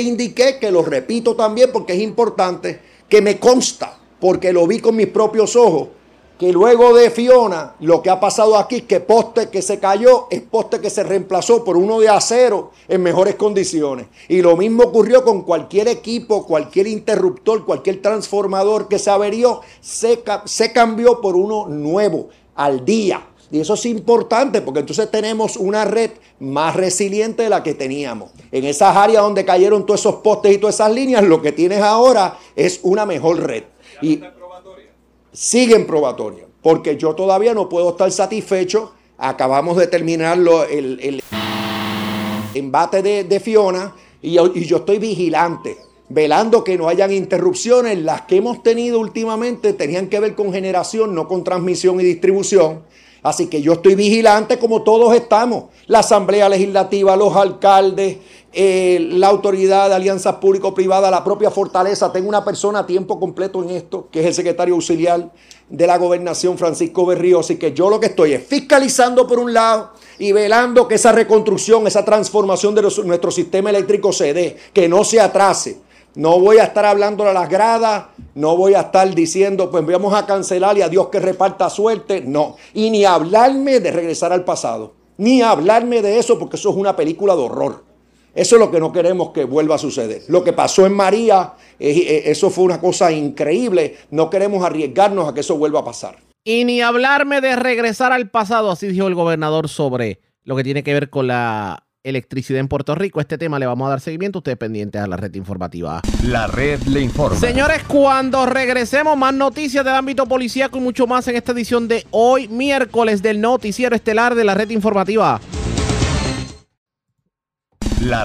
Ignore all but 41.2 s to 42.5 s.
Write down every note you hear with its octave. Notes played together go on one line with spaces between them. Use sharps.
G#2 E4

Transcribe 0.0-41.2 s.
indiqué, que lo repito también porque es importante, que me consta, porque lo vi con mis propios ojos, que luego de Fiona, lo que ha pasado aquí, que poste que se cayó es poste que se reemplazó por uno de acero en mejores condiciones. Y lo mismo ocurrió con cualquier equipo, cualquier interruptor, cualquier transformador que se averió, se, se cambió por uno nuevo al día. Y eso es importante porque entonces tenemos una red más resiliente de la que teníamos. En esas áreas donde cayeron todos esos postes y todas esas líneas, lo que tienes ahora es una mejor red. Y, sigue en probatoria, porque yo todavía no puedo estar satisfecho. Acabamos de terminar el,